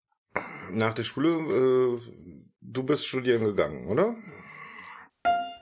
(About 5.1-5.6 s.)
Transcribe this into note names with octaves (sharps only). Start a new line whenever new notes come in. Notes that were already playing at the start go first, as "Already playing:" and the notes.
F5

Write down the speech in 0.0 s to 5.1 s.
Nach der Schule, äh, du bist studieren gegangen, oder?